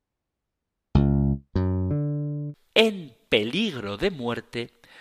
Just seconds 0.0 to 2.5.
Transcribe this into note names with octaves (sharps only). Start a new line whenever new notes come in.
C#2
F#2
D3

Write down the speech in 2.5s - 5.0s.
en peligro de muerte